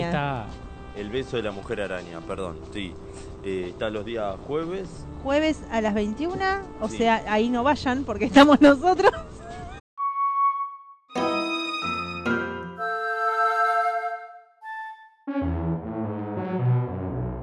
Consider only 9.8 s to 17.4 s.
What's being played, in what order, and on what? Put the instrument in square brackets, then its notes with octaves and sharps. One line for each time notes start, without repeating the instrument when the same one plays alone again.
[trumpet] C#6
[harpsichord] B3 G4 [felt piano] D#4 E4 D#5 [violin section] D#6
[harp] F2 A#3 [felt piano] E6
[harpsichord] A#2 [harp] G4 C5 B5 [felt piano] F6 G6
[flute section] A4 F5 E6 G6
A5
[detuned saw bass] C#4
E2
A2
G#2
F#3
B2
F#2
B1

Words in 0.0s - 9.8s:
Ahí está. El beso de la mujer araña, perdón, sí. Eh, está los días jueves. Jueves a las 21, o Sí. sea, ahí no vayan porque estamos nosotros.